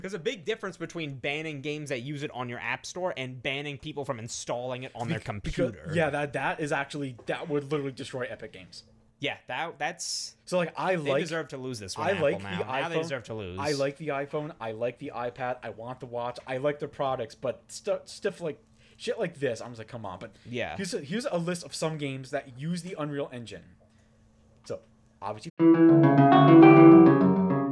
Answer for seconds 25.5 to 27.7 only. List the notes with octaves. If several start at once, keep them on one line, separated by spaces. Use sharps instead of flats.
E3
E3
D2
C#3
C#3
D2 F#4
E3
D2 G4
E3
F#2
C#3
F#2
F#2
C#3